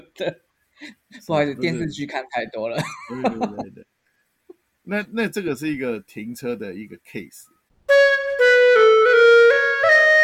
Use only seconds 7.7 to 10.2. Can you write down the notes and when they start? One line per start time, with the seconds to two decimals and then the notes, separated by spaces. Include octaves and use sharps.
7.89 C#5
8.39 B4
8.76 A4
9.06 B4
9.13 A#4
9.51 C#5
9.84 E5
9.89 D#5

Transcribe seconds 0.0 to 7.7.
的。不好意思，电视剧看太多了。对对对对。那那这个是一个停车的一个 case。